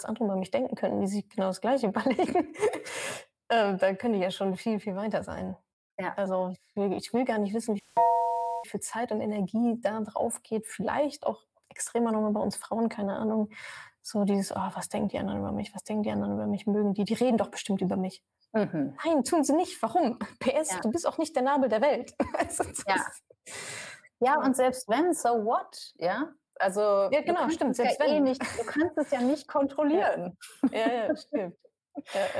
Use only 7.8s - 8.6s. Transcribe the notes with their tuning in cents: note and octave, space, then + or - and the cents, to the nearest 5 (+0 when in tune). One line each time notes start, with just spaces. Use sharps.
B4 +0 F5 -20 A#5 +0